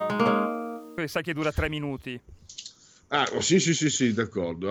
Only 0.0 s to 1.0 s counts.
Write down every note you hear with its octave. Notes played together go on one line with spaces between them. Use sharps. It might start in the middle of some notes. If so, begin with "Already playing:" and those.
Already playing: G#2 F#3 D#4
G#3
A#3
G#3 C#4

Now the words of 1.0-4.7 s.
che sai che dura tre minuti. Ah, oh, sì, sì, sì, sì, d'accordo.